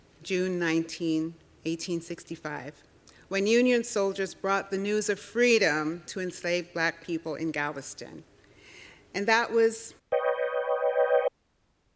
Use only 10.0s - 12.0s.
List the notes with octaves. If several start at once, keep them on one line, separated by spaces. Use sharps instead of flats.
B4 C#5 D#5 G5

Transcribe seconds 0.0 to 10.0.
June 19, 1865, when Union soldiers brought the news of freedom to enslaved black people in Galveston. And that was